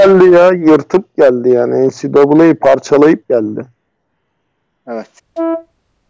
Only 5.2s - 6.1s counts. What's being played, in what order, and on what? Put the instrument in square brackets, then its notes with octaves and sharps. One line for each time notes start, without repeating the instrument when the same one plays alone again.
[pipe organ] E4